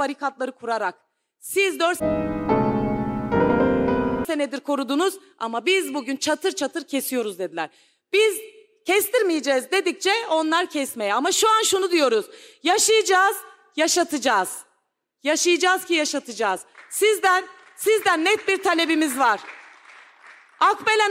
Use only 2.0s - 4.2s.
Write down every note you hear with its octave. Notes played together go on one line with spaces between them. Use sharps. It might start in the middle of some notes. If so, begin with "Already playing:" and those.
Already playing: G2 E3 G#3 B3 D#4 D#5 E5
C#2 B2 G#3 A3 C#4 A4
G1 F2 D3 G3 A#4
B4
A#3 A#4
C4 C5
B3 B4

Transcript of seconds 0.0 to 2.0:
barikatları kurarak. Siz dört